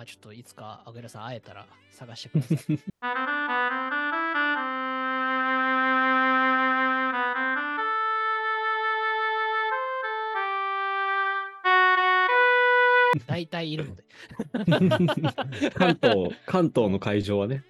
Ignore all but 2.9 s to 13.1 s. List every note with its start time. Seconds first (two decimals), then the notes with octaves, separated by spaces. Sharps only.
3.03 B3
3.15 C4
3.27 D4
3.48 B3
3.70 C4
3.91 D4
4.12 E4
4.34 D4
4.56 C4
7.13 B3
7.35 C4
7.56 D4
7.78 A4
9.72 C5
10.03 A4
10.35 G4
11.65 F#4
11.97 F#4
12.29 B4